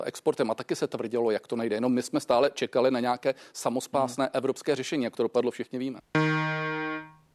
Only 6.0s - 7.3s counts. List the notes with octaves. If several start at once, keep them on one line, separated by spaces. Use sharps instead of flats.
D#3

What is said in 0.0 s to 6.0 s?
exportem. A taky se tvrdilo, jak to nejde. Jenom my jsme stále čekali na nějaké samospásné hmm. evropské řešení, jak to dopadlo, všichni víme.